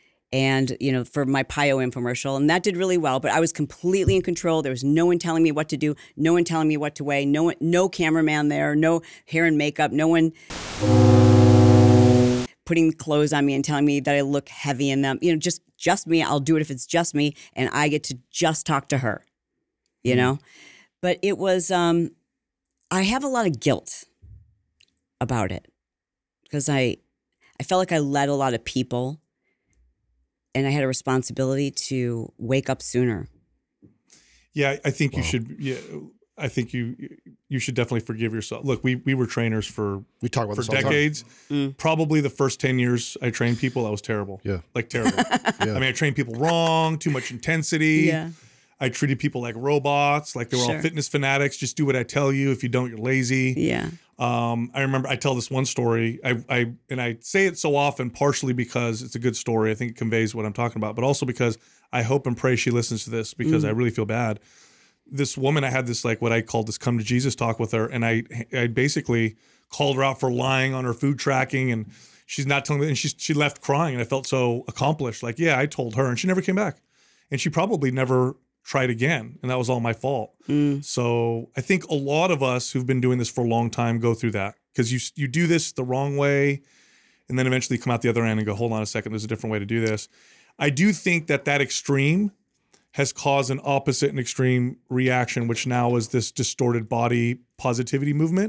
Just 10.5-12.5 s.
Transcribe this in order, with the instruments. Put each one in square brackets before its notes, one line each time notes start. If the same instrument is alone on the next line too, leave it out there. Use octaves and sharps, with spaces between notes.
[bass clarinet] G#2 [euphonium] B2